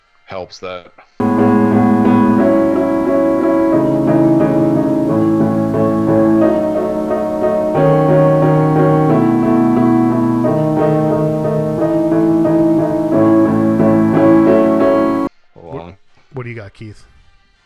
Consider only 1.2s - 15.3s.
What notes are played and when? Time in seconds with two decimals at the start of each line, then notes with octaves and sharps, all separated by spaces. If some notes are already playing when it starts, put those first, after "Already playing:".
Already playing: A2 G#3 B3
1.37 A2 G#3 B3
1.71 A2 G#3 B3
2.04 A2 G#3 B3
2.38 F#3 C#4 E4
2.72 F#3 C#4 E4
3.05 F#3 C#4 E4
3.38 F#3 C#4 E4
3.72 C#3 E3 A3 D#4
4.06 C#3 E3 A3 D#4
4.40 C#3 E3 A3 D#4
4.73 C#3 E3 A3 D#4
5.07 A2 E3 A3 C#4
5.40 A2 E3 A3 C#4
5.74 A2 E3 A3 C#4
6.07 A2 E3 A3 C#4
6.41 F#3 A3 D#4
6.75 F#3 A3 D#4
7.08 F#3 A3 D#4
7.41 F#3 A3 D#4
7.75 D#3 F#3 C#4
8.08 D#3 F#3 C#4
8.42 D#3 F#3 C#4
8.76 D#3 F#3 C#4
9.09 B2 A3 E4
9.43 B2 A3 E4
9.76 B2 A3 E4
10.10 B2 A3 E4
10.44 D#3 A3 D#4
10.77 D#3 A3 D#4
11.11 D#3 A3 D#4
11.44 D#3 A3 D#4
11.78 E3 A3 D#4
12.11 E3 A3 D#4
12.45 E3 A3 D#4
12.78 E3 A3 D#4
13.12 A2 E3 A3 C#4 E4
13.45 A2 E3 A3 C#4 E4
13.79 A2 E3 A3 C#4 E4
14.13 A2 E3 A3 C#4 E4
14.46 F#3 A3 C#4 E4
14.80 F#3 A3 C#4 E4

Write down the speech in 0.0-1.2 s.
helps that